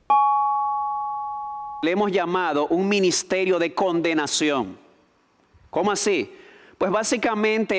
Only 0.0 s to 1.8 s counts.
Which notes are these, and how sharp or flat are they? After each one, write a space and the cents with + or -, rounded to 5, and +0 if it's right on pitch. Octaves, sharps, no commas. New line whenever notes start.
G#5 +15 C#6 +15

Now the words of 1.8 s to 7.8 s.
le hemos llamado un ministerio de condenación. ¿Cómo así? Pues básicamente